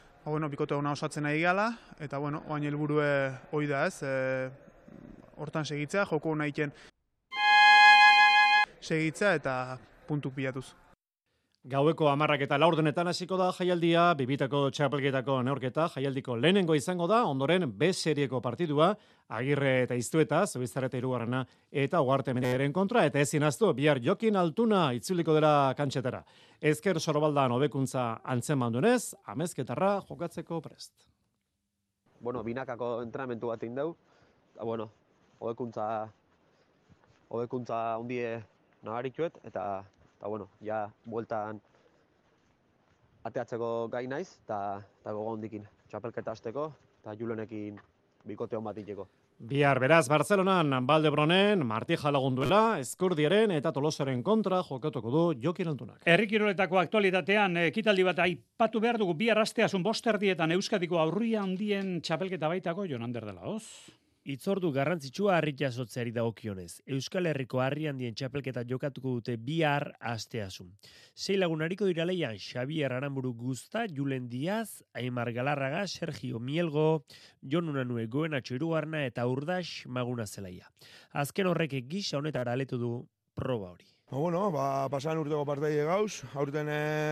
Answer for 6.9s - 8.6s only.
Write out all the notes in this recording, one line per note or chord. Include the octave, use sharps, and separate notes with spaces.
G#5 C6